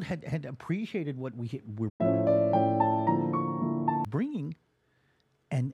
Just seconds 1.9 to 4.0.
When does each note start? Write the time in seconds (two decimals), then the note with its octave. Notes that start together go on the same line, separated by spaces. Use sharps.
2.00 A2 F3 C#4 E5
2.27 D5
2.53 A2 F3 C#4 G5
2.80 A5
3.07 D3 F3 A#3 E4 A#5
3.33 C#6
3.61 D3 F3 A#3 E4
3.88 A5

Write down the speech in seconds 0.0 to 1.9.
had, had appreciated what we were